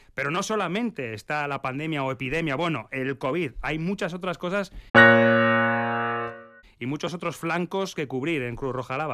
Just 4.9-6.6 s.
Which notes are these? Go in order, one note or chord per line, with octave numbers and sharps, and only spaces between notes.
A#2 C#5 F#6 A#6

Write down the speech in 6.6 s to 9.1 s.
y muchos otros flancos que cubrir en Cruz Roja